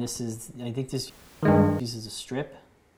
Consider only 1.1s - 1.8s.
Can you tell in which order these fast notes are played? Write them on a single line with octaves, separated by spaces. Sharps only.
D#3 G#3 G2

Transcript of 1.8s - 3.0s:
uses a strip.